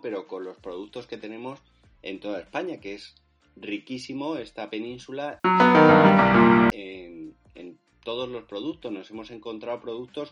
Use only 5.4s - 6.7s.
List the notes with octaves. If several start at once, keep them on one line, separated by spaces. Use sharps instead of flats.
F#3
B3
D#3
G2
G3
C2
A#2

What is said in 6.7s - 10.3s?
en, en todos los productos. Nos hemos encontrado productos